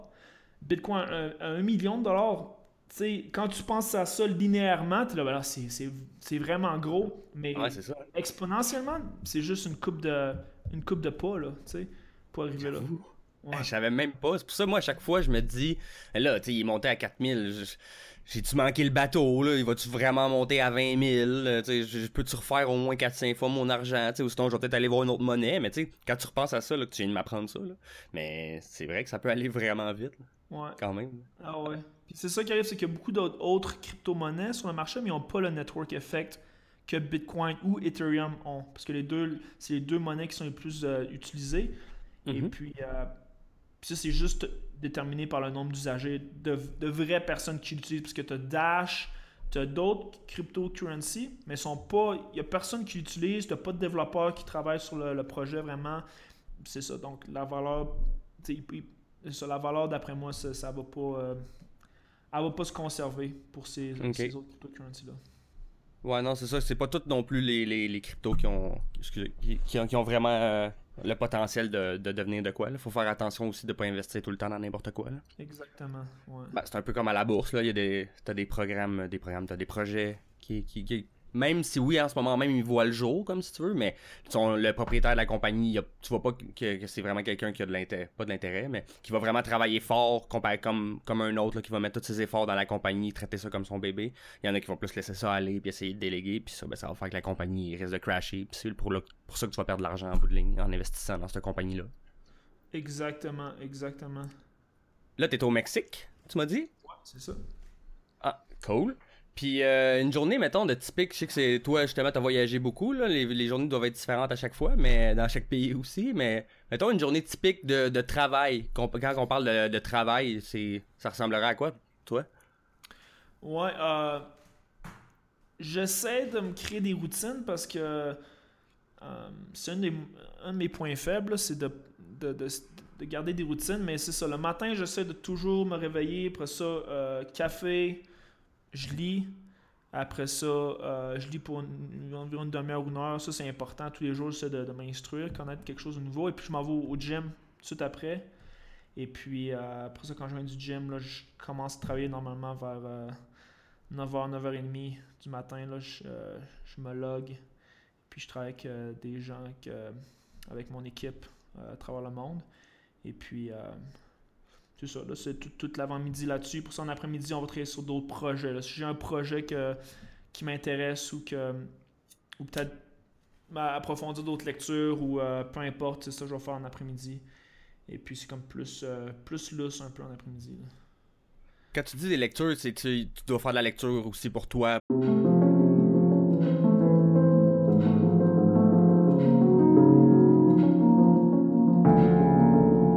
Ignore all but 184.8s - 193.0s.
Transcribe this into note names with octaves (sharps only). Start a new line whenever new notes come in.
C3
A3
F3
C#4
C3
A3
F3
C#4
E3
C4
A3
E3
E3
C4
A3
E3
G#2
A3
F3
C4
G#2
A3
F3
C4
C#3
A#3
F#3
D#4
C#3
A#3
F#3
D#4
F3
C#4
A#3
F3
F3
C#4
A#3
F3
D2
F3
C#3
A#3
D2
F3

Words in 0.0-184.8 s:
Bitcoin à, 1 million de dollars. Sais, quand tu penses à ça linéairement, là, ben c'est vraiment gros, mais exponentiellement, c'est juste une coupe de, une coupe de pas, là, pour arriver là. Ouais. je savais même pas. C'est pour ça, moi, à chaque fois, je me dis, là, tu sais, il est monté à 4000. J'ai-tu manqué le bateau, là? Il va-tu vraiment monter à 20 000? Tu sais, je peux-tu refaire au moins 4-5 fois mon argent? Tu sais, ou sinon, je vais peut-être aller voir une autre monnaie. Mais tu sais, quand tu repenses à ça, là, que tu viens de m'apprendre ça, là. Mais c'est vrai que ça peut aller vraiment vite, Ouais. Quand même. Ah ouais. C'est ça qui arrive, c'est qu'il y a beaucoup d'autres crypto-monnaies sur le marché, mais ils n'ont pas le network effect que Bitcoin ou Ethereum ont. Parce que les deux, c'est les deux monnaies qui sont les plus euh, utilisées. Et puis, euh, puis ça, c'est juste déterminé par le nombre d'usagers, de, de, vraies personnes qui l'utilisent. Parce que tu as Dash, tu as d'autres cryptocurrencies, mais sont pas. Il n'y a personne qui l'utilise, tu n'as pas de développeurs qui travaillent sur le, projet vraiment. C'est ça. Donc la valeur. Ça, la valeur, d'après moi, ça, ça va pas. Euh, elle va pas se conserver pour ces, ces autres cryptocurrencies-là. Ouais, non, c'est ça. C'est pas toutes non plus les, les, les cryptos qui ont, qui, qui, ont vraiment euh, le potentiel de, de, devenir de quoi. Il faut faire attention aussi de ne pas investir tout le temps dans n'importe quoi. Là. Exactement. Ouais. Ben, c'est un peu comme à la bourse. Là. Il y a des, t'as des programmes, des programmes, t'as des projets qui, qui, qui, même si oui, en ce moment même, il voit le jour, comme si tu veux, mais son, le propriétaire de la compagnie, tu vois pas que, c'est vraiment quelqu'un qui a de l'intérêt, pas de l'intérêt, mais qui va vraiment travailler fort, comparé comme, comme un autre, là, qui va mettre tous ses efforts dans la compagnie, traiter ça comme son bébé. Il y en a qui vont plus laisser ça aller, puis essayer de déléguer, puis ça, ben, ça va faire que la compagnie risque de crasher, puis c'est pour, pour ça que tu vas perdre de l'argent en bout de ligne, en investissant dans cette compagnie-là. Exactement, exactement. Là, t'es au Mexique, tu m'as dit? Ouais, c'est ça. Ah, cool. Puis euh, une journée, mettons, de typique, je sais que c'est toi justement, t'as voyagé beaucoup, là, les, les, journées doivent être différentes à chaque fois, mais dans chaque pays aussi. Mais mettons une journée typique de, de travail. Quand on parle de, de travail, c'est ça ressemblerait à quoi, toi? Ouais, euh, j'essaie de me créer des routines parce que euh, c'est un, un, de mes points faibles, c'est de, de, de, de, garder des routines. Mais c'est ça, le matin, j'essaie de toujours me réveiller, après ça, euh, café je lis. Après ça, euh, je lis pour environ une demi-heure ou une heure. Ça, c'est important. Tous les jours, j'essaie de, de m'instruire, connaître quelque chose de nouveau. Et puis, je m'en vais au gym tout après. Et puis, euh, après ça, quand je viens du gym, là, je commence à travailler normalement vers 9h, euh, 9h30 du matin. Là, je, je, me log. Puis, je travaille avec des gens, avec mon équipe à travers le monde. Et puis, c'est ça, là, c'est tout, l'avant-midi là-dessus. Pour ça, en après-midi, on va travailler sur d'autres projets. Si j'ai un projet que, qui m'intéresse ou que ou peut-être approfondir d'autres lectures ou euh, peu importe, c'est ça que je vais faire en après-midi. Et puis c'est comme plus, euh, plus lousse un peu en après-midi. Quand tu dis des lectures, tu, tu dois faire de la lecture aussi pour toi,